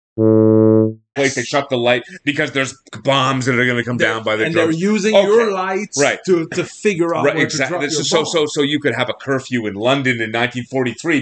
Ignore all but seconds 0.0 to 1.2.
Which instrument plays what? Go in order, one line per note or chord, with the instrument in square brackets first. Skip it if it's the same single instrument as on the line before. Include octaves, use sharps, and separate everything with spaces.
[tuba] A2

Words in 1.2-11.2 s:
place, they shut the light because there's bombs that are going to come down by the and they're using Okay. your lights Right. to, to figure out Right, where exactly. to drop So, so, so, so you could have a curfew in London in 1943